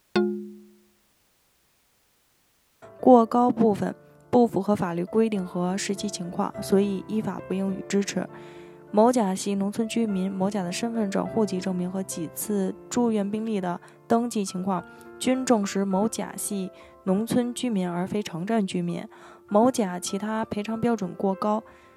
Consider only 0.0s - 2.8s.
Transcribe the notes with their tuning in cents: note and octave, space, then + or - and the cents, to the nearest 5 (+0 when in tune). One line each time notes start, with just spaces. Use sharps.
G#3 +0 F4 +30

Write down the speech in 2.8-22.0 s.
过高部分不符合法律规定和实际情况，所以依法不应予支持。某甲系农村居民，某甲的身份证、户籍证明和几次住院病历的登记情况均证实某甲系农村居民而非城镇居民。某甲其他赔偿标准过高，